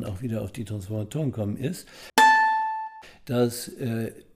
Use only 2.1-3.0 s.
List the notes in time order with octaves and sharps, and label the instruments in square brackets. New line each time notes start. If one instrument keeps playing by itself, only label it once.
[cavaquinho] A5